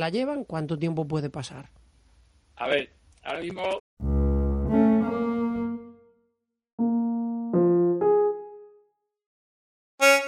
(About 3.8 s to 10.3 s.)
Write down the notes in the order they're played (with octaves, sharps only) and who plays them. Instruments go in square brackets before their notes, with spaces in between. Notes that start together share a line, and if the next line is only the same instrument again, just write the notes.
[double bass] C#2
A3 C#4
A#3
[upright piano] A#3
F3
G#4
[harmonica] C#4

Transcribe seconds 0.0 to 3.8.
la llevan, ¿cuánto tiempo puede pasar? A ver, ahora mismo,